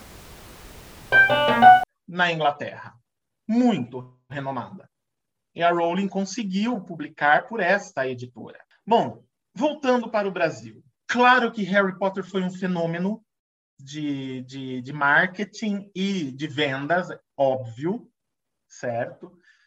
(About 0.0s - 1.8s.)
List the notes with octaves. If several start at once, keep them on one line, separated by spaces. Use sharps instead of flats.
G5
D4
A#3
F#5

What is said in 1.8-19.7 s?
na Inglaterra. Muito renomada. E a Rowling conseguiu publicar por esta editora. Bom, voltando para o Brasil. Claro que Harry Potter foi um fenômeno de, de, de marketing e de vendas, óbvio, certo?